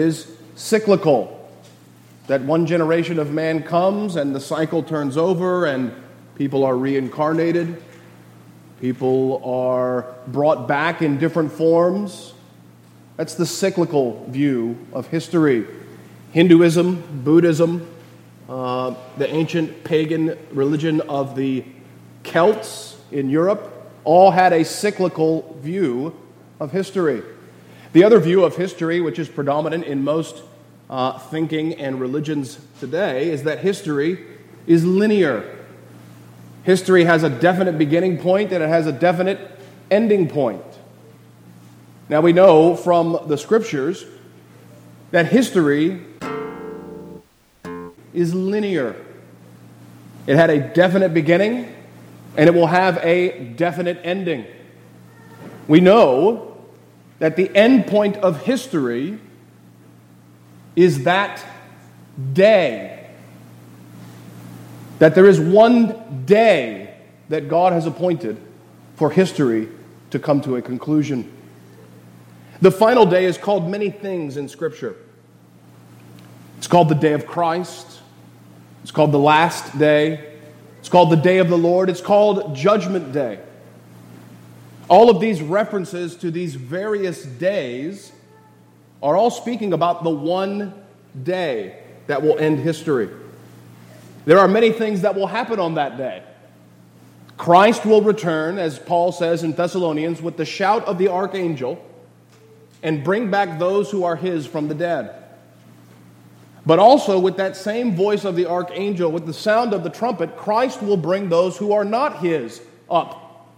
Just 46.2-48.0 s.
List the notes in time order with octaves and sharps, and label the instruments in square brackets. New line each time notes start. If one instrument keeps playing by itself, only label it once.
[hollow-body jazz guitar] F2 D3 G3 A#3
F2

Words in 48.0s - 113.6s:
is linear. It had a definite beginning and it will have a definite ending. We know that the end point of history is that day. That there is one day that God has appointed for history to come to a conclusion. The final day is called many things in Scripture. It's called the day of Christ, it's called the last day, it's called the day of the Lord, it's called Judgment Day. All of these references to these various days are all speaking about the one day that will end history. There are many things that will happen on that day. Christ will return, as Paul says in Thessalonians, with the shout of the archangel and bring back those who are his from the dead. But also, with that same voice of the archangel, with the sound of the trumpet, Christ will bring those who are not his up